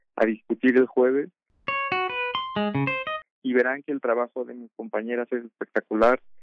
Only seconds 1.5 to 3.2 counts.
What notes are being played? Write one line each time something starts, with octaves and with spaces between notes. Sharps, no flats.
C#5
F#4
B4
C6
G#3
C#3
C5
D#5